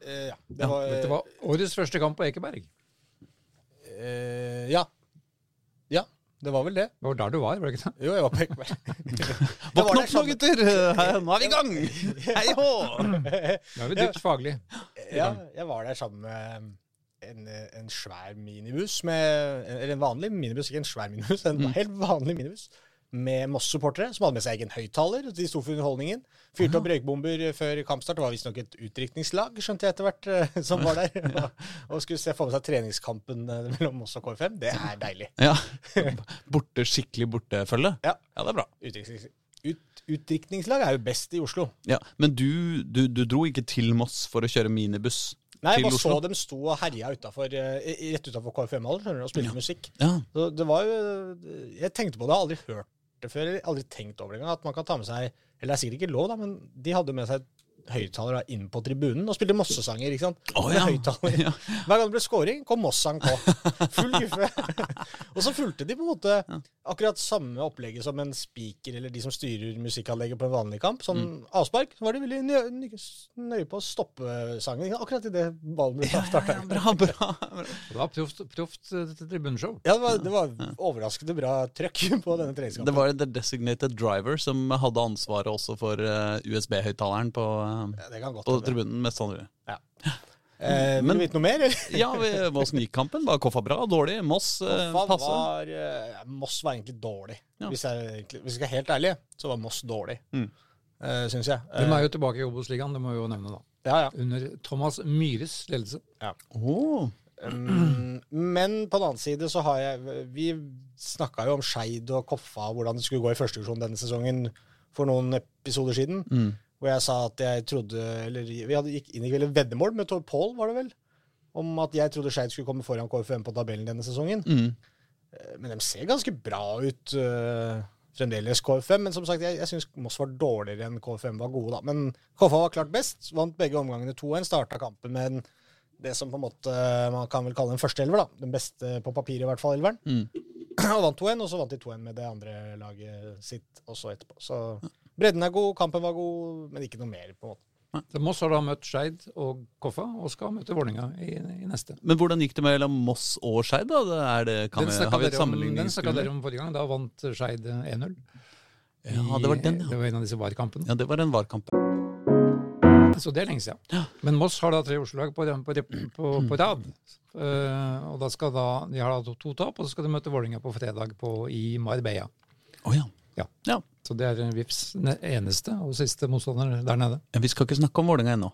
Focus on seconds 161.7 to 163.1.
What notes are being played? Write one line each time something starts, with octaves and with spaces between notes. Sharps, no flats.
F#3 C#4 F#4 B4
C#3 G#3 B3 D#4
F#2 E3 B3 E4 B4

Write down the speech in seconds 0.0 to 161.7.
Eh, ja. Det Ja, var, Dette var årets første kamp på Ekeberg. eh, Ja. Ja, det var vel det. Det var der du var, var det ikke det? Jo, jeg var på Ekeberg. Våkn opp nå, gutter! Nå er vi i gang! Hei hå! Nå er vi dypt faglig. Ja, jeg var der sammen med en, en svær minibuss med Eller en vanlig minibuss, ikke en svær minibuss, en Mm. helt vanlig minibuss. Med Moss-supportere som hadde med seg egen høyttaler. De sto for underholdningen. Fyrte opp røykbomber før kampstart. Det var visstnok et utdrikningslag, skjønte jeg etter hvert, eh, som var der. Og, og skulle se få med seg treningskampen eh, mellom Moss og KFM. Det er deilig. Ja. Borte, skikkelig bortefølge? Ja. ja, det er bra. Utdriknings, ut, utdrikningslag er jo best i Oslo. Ja, Men du, du, du dro ikke til Moss for å kjøre minibuss? Nei, Til jeg bare så Oslo? dem sto og herja utenfor, eh, rett utafor KFM-hallen og spilte musikk. Ja. Så det var jo Jeg tenkte på det, jeg har aldri hørt det før, eller aldri tenkt over det engang, at man kan ta med seg Eller det er sikkert ikke lov, da, men de hadde med seg høyttalere inn på tribunen og spilte Mosse-sanger, ikke sant. Oh, ja. Ja. Hver gang det ble scoring, kom Moss-sang på. Full guffe. og så fulgte de på en måte akkurat samme opplegget som en speaker eller de som styrer musikkanlegget på en vanlig kamp. Som Mm. avspark, så var de veldig nøye, nøye på å stoppe sangen. Akkurat idet ballen ble starta. Bra, bra. bra. Det var proft, proft eh, tribuneshow. Ja, det var, det var overraskende bra trøkk på denne treningskampen. Det var the designated driver som hadde ansvaret også for eh, USB-høyttaleren på, eh, Ja, det kan godt på tribunen, mest sannsynlig. Eh, vil Men- du vite noe mer, eller? Ja, Åssen gikk kampen? Var Koffa bra? Dårlig? Moss eh, passe? var, eh, Moss var egentlig dårlig. Ja. Hvis, jeg, egentlig- hvis jeg, skal være helt ærlig, så var Moss dårlig, Mm. eh, syns jeg. De Eh, er jo tilbake i Obos-ligaen, det må vi jo nevne, da. ja, ja. Under Thomas Myhres ledelse. Ja. Åh. Um, men på den annen side så har jeg Vi snakka jo om Skeid og Koffa og hvordan det skulle gå i første divisjon denne sesongen for noen episoder siden. Mm. Hvor jeg sa at jeg trodde Eller vi hadde gikk inn i et veddemål med Tor Pål, var det vel? Om at jeg trodde Skeid skulle komme foran KFM på tabellen denne sesongen. Mm. Eh, Men de ser ganske bra ut uh, fremdeles, KFM. Men som sagt, jeg, jeg syns Moss var dårligere enn KFM var gode, da. Men KFM var klart best. Vant begge omgangene 2-1. Starta kampen med en, det som på en måte man kan vel kalle en førsteelver, da. Den beste på papiret, i hvert fall, elveren. Mm. og vant 2-1, og så vant de 2-1 med det andre laget sitt også etterpå. Så bredden er god, kampen var god, men ikke noe mer, på en måte. Så Moss har da møtt Skeid og Koffa, og skal møte Vålerenga i, i neste. Men hvordan gikk det mellom Moss og Skeid? da? Det Er det, kan Den vi, snakka har vi et dere, om- den snakka dere om forrige gang. Da vant Skeid 1-0. Ja, det var den, ja. Det var en av disse VAR-kampene. Ja, det var en VAR-kamp.